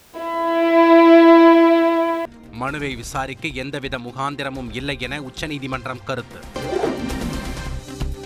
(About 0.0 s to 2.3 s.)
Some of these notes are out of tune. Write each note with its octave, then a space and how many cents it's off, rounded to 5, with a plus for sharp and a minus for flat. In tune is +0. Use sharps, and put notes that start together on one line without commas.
E4 +20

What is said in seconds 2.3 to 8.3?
மனுவை விசாரிக்க எந்தவித முகாந்திரமும் இல்லை என உச்சநீதிமன்றம் கருத்து.